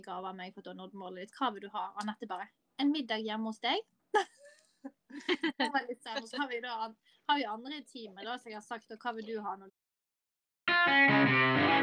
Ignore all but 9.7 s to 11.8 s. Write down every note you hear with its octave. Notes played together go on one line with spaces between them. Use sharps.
F4
C#4
C#3 G#3
C3
G2 D3
E3 C#4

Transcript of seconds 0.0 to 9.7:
gave av meg for at du har nådd målet ditt. Hva vil du ha? Anette bare En middag hjemme hos deg? Og så har vi, da, har vi andre i teamet da, som jeg har sagt og hva vil du ha når